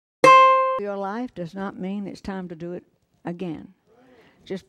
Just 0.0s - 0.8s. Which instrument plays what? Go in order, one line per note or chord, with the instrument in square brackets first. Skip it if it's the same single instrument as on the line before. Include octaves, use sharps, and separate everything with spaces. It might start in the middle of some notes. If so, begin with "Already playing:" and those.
[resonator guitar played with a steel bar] C5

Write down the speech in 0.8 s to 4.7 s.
your life does not mean it's time to do it again. Just